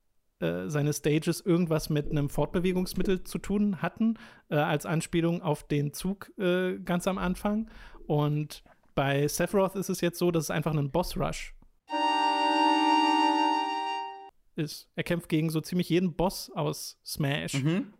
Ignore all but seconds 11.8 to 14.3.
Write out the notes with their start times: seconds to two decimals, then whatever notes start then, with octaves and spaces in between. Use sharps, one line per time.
11.92 D4 D#4 G4 A#5